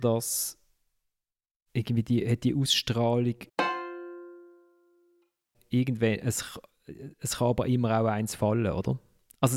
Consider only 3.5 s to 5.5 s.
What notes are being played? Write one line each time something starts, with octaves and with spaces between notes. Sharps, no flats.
F4 C5 F#5